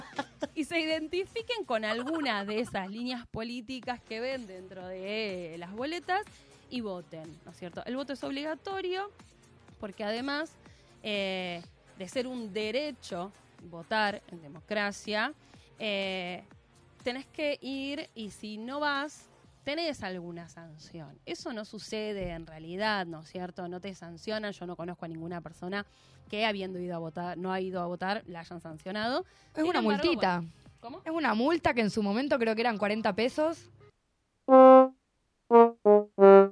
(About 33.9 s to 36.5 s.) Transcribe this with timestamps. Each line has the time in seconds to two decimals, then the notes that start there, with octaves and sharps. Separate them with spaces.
34.50 C4
35.52 A#3
35.85 G#3
36.20 G3